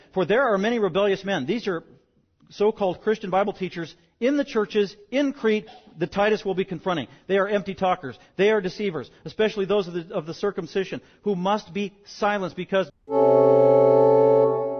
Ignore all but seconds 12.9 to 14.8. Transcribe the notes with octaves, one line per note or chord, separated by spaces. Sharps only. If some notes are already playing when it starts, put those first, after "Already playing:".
C3 C#4 A4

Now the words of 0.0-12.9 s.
For there are many rebellious men. These are so-called Christian Bible teachers in the churches in Crete that Titus will be confronting. They are empty talkers. They are deceivers, especially those of the, of the, circumcision, who must be silenced because,